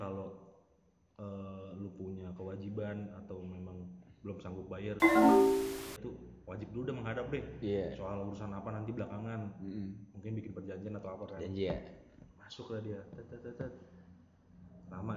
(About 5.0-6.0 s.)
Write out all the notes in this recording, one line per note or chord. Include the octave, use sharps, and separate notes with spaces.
E4
D5
A3
C#4
G4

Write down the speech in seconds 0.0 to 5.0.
kalau eh, lu punya kewajiban atau memang belum sanggup bayar